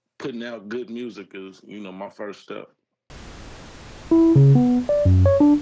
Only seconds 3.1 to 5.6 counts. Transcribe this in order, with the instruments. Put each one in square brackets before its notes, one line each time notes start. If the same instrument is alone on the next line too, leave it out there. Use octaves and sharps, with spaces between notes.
[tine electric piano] E4
C#3
B3
D5
F#2
C#5
D4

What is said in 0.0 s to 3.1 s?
putting out good music is you know my first step.